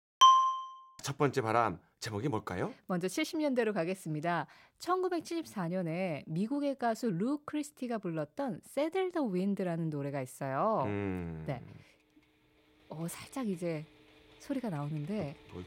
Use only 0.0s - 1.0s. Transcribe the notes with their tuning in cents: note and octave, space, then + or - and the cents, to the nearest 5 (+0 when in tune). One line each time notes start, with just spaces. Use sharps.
C6 +5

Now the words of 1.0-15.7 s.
첫 번째 바람 제목이 뭘까요? 먼저 70년대로 가겠습니다. 1974년에 미국의 가수 루 크리스티가 불렀던 Saddle the Wind라는 노래가 있어요. 음. 네. 어, 살짝 이제 소리가 나오는데 뭐